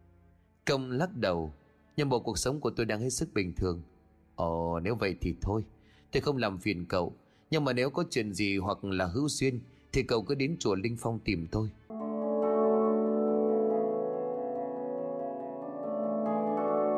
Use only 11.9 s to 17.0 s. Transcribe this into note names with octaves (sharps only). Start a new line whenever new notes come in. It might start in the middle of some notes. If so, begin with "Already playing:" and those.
Already playing: A3 F#4 G#4
D3
C#4
A3 F#4 A4
D3
D3
B3
E3
C#3
C#3 G#4
B3
E3
C#3
C#3
B3
E3
C#3
C#3
D4
A3
E3
E3 G#4
D4
F#4 A4
A3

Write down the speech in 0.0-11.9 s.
Công lắc đầu. Nhưng bộ cuộc sống của tôi đang hết sức bình thường. Ồ nếu vậy thì thôi. Tôi không làm phiền cậu. Nhưng mà nếu có chuyện gì hoặc là hữu duyên Thì cậu cứ đến chùa Linh Phong tìm tôi.